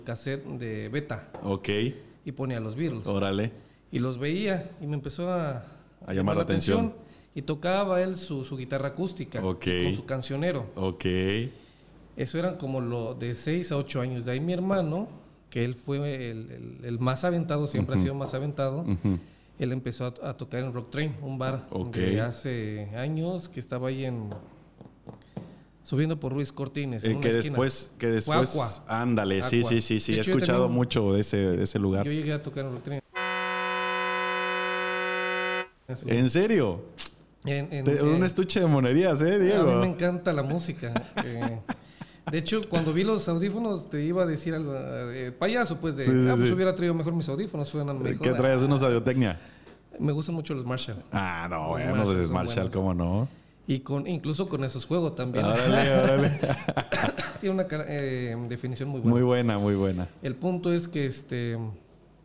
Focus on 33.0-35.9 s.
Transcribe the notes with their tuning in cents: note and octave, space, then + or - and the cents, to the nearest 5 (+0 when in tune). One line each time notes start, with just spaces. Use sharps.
F#3 -5 B4 +35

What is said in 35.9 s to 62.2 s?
así. ¿En serio? En- en- Te- un eh, estuche de monerías, ¿eh, A Diego? mí me encanta la música. eh. de hecho, cuando vi los audífonos, te iba a decir algo. eh, payaso, pues, de. Sí, sí, ah, pues sí. hubiera traído mejor mis audífonos, suenan mejor. ¿Qué traes? ¿Unos audiotecnia? Me gustan mucho los Marshall. Ah, no, Los bueno, Marshall pues son Marshall, buenos. ¿cómo no? Y con, incluso con esos juegos también. Órale, órale. Tiene una eh, definición muy buena. Muy buena, muy buena. El punto es que este.